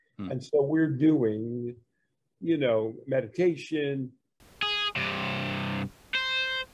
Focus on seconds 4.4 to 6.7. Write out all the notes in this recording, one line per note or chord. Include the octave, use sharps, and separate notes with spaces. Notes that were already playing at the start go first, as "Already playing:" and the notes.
G#4
G2 C3
C5